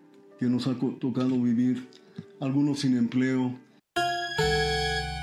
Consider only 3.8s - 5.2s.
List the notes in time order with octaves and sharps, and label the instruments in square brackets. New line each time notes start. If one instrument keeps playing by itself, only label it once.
[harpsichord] F4 [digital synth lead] G#6
[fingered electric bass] C2 D#3 [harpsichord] A4 [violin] F#5 G5